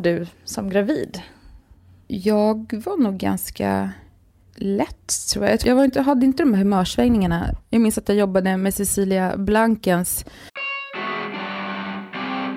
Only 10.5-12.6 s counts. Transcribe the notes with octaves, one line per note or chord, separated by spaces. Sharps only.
C#5
G#3 A3 B3 F#4 G#4
F#3 G3 D4
G3 C4 D4 F4 G4 G#4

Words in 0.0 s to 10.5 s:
du som gravid? Jag var nog ganska lätt tror jag. Jag var inte, hade inte de här humörsvängningarna. Jag minns att jag jobbade med Cecilia Blankens